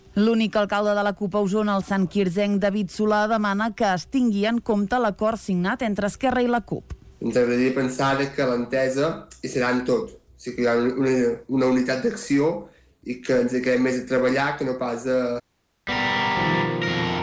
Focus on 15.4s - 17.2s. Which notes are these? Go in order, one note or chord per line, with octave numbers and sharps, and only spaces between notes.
G3 B3 A#4
B2 D#3 F3
F2 A#4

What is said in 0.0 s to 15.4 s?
L'únic alcalde de la CUP a Osona, el Sant Quirzenc, David Solà, demana que es tingui en compte l'acord signat entre Esquerra i la CUP. Ens agradaria pensar que l'entesa hi serà en tot, sigui que hi ha una, una unitat d'acció i que ens quedem més a treballar que no pas a,